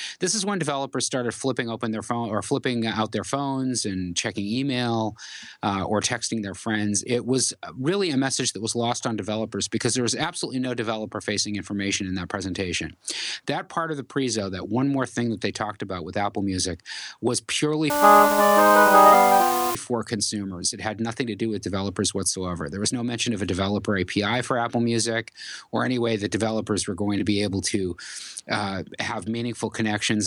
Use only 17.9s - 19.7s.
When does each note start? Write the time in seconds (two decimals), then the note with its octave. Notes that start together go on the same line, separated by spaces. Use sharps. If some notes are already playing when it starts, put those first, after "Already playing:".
Already playing: D4
18.02 G#3 G#4
18.30 G#3
18.40 D5
18.57 D#4 C5
18.75 B4
18.85 G3
18.94 G#4
19.06 D#5
19.12 B3 F5
19.31 G5
19.39 F4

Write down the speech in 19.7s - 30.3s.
for consumers. It had nothing to do with developers whatsoever. There was no mention of a developer API for Apple Music or any way that developers were going to be able to uh, have meaningful connections